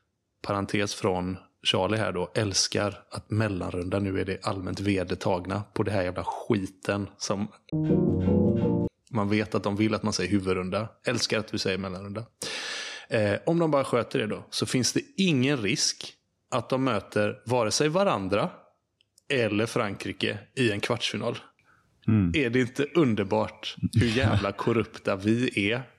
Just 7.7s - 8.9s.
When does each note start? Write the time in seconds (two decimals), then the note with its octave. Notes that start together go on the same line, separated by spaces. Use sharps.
7.72 D#3
7.89 F#3 A#3 F4
8.07 F#2
8.26 F3 G#3 B3
8.44 A#2
8.62 F3 A#3 D4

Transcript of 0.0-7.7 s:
parentes från Charlie här då, älskar att mellanrunda nu är det allmänt vedertagna på det här jävla skiten som